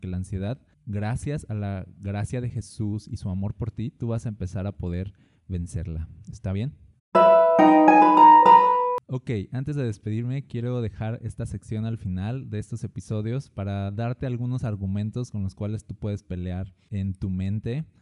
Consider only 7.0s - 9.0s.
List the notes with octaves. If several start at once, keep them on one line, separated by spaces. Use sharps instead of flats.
B4 E5
D#4 G5
G#5
B4
A#5
B4 A#5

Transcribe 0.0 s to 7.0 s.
que la ansiedad, gracias a la gracia de Jesús y su amor por ti, tú vas a empezar a poder vencerla. ¿Está bien?